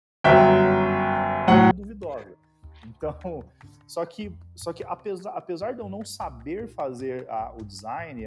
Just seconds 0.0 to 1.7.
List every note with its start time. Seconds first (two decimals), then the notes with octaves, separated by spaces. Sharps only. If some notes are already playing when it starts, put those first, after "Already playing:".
0.24 G1 F#2 F#3 E5 G5
1.47 A2 F#3 F#5